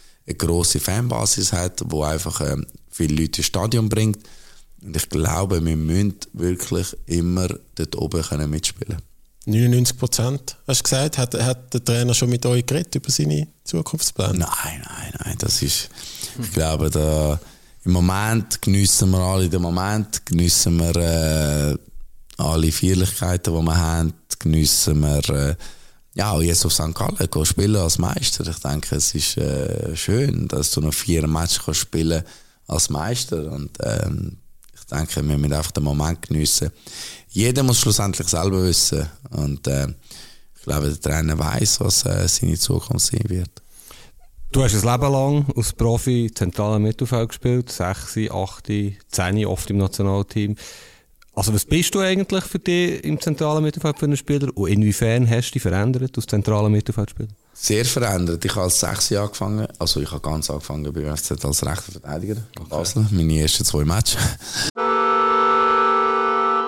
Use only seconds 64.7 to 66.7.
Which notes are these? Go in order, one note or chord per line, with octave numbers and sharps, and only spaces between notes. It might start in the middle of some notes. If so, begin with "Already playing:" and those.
A#3 G4 A4 B4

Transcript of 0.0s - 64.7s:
eine grosse Fanbasis hat, wo einfach ähm, viele Leute ins Stadion bringt. Und ich glaube, wir müssen wirklich immer dort oben können mitspielen 99 Prozent, hast du gesagt? Hat, hat der Trainer schon mit euch geredet über seine Zukunftspläne? Nein, nein, nein. Das ist, ich glaube, da, im Moment geniessen wir alle den Moment, geniessen wir äh, alle Feierlichkeiten, die wir haben, geniessen wir äh, ja, auch jetzt auf St. Gallen gehen spielen als Meister. Ich denke, es ist äh, schön, dass du noch vier Matches spielen als Meister und ähm, ich denke, wir müssen einfach den Moment geniessen. Jeder muss schlussendlich selber wissen und äh, ich glaube, der Trainer weiß, was äh, seine Zukunft sein wird. Du hast ein Leben lang als Profi zentralen Mittelfeld gespielt, 6, 8, 10 oft im Nationalteam. Also was bist du eigentlich für dich im zentralen Mittelfeld für einen Spieler und inwiefern hast du dich verändert als zentralen Mittelfeldspieler? Sehr verändert. Ich habe als 6 angefangen, also ich habe ganz angefangen beim FCZ als rechter Verteidiger in Basel, meine ersten zwei Matches.